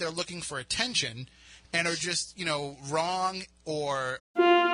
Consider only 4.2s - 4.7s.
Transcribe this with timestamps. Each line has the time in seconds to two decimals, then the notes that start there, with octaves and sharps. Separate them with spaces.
4.37 F4